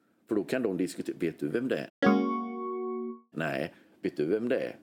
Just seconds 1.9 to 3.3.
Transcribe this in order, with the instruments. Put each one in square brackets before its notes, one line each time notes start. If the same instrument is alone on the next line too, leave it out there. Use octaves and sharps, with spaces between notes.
[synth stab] G#3 C#4 [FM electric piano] A#3 F#4 C#6